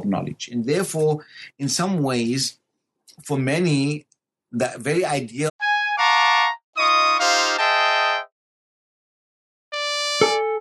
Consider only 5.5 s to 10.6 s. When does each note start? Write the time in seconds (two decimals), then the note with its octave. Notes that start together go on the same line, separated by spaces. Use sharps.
5.61 G#5
5.98 F5 F#5 A5 A#5 C#6 D6
6.77 D#4 F4 D#5 C#6 D#6
7.19 D#4 F4 G4 C5 F5
7.59 G#4 C5 D#5 E5 G5 A5
9.73 D5
10.21 A4 G#5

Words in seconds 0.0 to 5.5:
knowledge. And therefore, in some ways, for many, the very idea